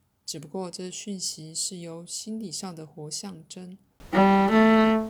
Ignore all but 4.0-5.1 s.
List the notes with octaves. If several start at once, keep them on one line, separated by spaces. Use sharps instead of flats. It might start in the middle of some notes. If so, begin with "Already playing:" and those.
G3
A3